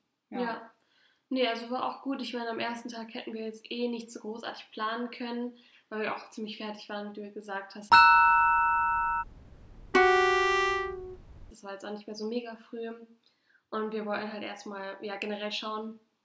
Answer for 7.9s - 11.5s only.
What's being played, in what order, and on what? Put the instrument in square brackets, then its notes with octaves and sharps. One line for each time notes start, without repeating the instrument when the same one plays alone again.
[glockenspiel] A#5 E6 F#6 E7
[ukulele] F#4 [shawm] G4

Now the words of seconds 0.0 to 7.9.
Ja. Nee, also war auch gut. Ich meine, am ersten Tag hätten wir jetzt eh nicht so großartig planen können, weil wir auch ziemlich fertig waren, wie du gesagt hast.